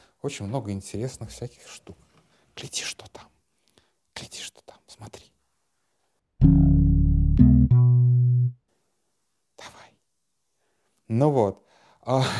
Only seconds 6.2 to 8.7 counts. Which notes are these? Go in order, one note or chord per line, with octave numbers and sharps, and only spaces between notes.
D1 D3 F3 C#4
C#2 C3 G#3 B3
B2